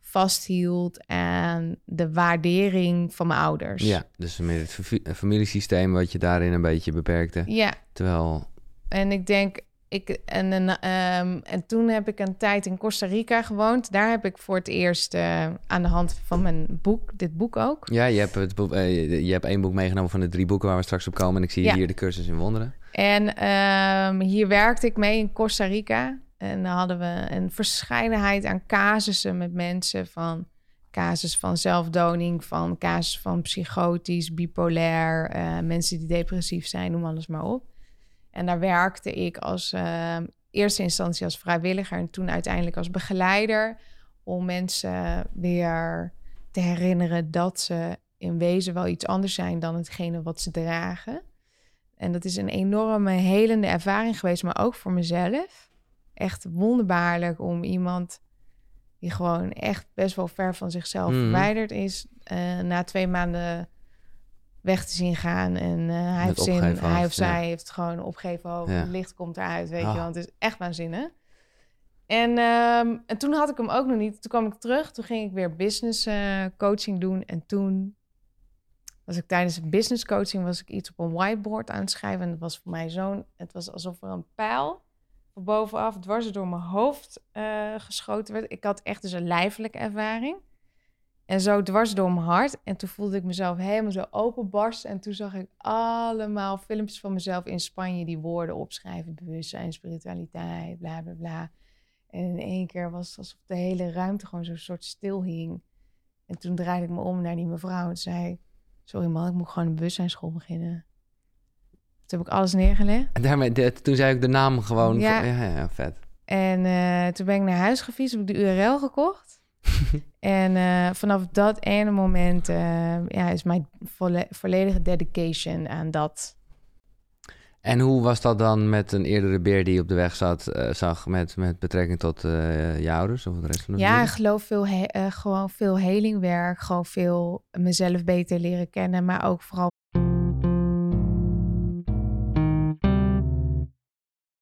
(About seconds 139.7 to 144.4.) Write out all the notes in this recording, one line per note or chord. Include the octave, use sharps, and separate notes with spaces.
C2 C3 F3
F3
A#1 G#2
A#1 G#2
D#3
D2 C3 G3